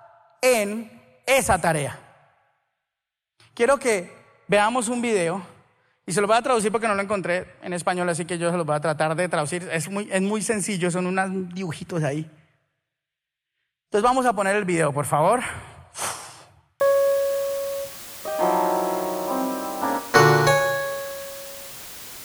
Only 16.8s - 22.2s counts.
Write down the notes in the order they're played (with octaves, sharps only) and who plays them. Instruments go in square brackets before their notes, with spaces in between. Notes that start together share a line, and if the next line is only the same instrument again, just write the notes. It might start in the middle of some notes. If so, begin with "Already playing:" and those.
[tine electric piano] C#5
[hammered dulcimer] G4 D#5
D#3 F3 F#3 E4
G3 C4
C#3 A#3 D4
[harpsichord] A#2 D3 F#4 C#6
C#5 G#5